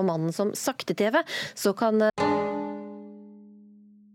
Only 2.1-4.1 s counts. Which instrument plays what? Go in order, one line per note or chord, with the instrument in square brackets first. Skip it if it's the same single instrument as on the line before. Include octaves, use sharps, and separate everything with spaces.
[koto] G#3 D4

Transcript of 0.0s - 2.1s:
Mannen som sakte-TV, så kan